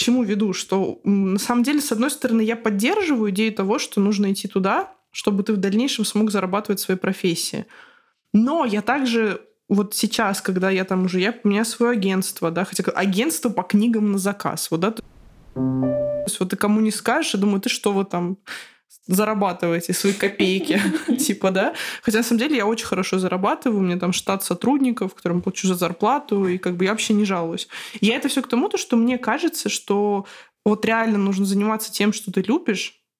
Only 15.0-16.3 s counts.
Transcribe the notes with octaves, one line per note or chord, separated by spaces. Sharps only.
C3
D5